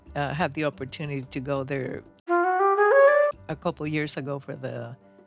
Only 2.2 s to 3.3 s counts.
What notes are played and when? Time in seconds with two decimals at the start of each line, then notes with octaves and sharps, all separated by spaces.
2.27 F4
2.44 F#4
2.59 G4
2.76 G#4
2.91 C#5
3.07 D5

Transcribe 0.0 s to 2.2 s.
uh, had the opportunity to go there